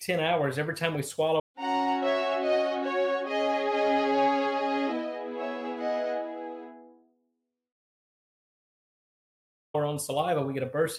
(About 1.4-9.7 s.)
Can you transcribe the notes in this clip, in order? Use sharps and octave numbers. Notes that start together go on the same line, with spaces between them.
C#4 F#4 F#5 A#5
C#5 E5
D#5
C#5
C#4 G#4 D#5
D#5
C#5
D#5
B3 E4 G#4
C#5 E5
D#5 F#5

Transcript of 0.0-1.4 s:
ten hours, every time we swallow